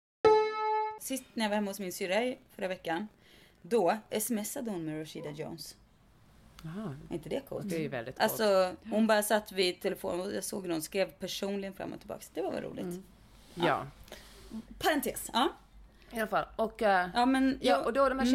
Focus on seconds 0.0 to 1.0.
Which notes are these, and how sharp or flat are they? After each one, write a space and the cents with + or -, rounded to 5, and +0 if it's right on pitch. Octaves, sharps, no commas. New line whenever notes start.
A4 -35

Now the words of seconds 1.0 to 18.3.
Sist när jag var hemma hos min syrra förra veckan, då smsade hon med Rashida Jones. Aha, Är inte det coolt? det är ju väldigt coolt. Alltså, hon bara satt vid telefonen och jag såg hon skrev personligen fram och tillbaka. Det var väl roligt. Mm. ja. Parentes, ja. I alla fall. Och, eh, Ja, men ja, och då de här mm.